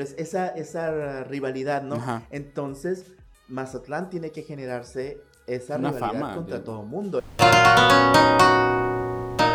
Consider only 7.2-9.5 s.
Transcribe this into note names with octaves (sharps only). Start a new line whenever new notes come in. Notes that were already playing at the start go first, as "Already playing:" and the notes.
A#2 F#3 F4
F4
F#4
B3
C#4
D#4
F#4
A#2 D#4